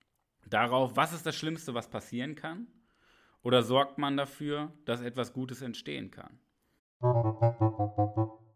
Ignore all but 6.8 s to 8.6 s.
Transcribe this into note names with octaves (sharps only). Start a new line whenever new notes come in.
B2
A#2
A2
A#2
A2
G#2
G#2
A2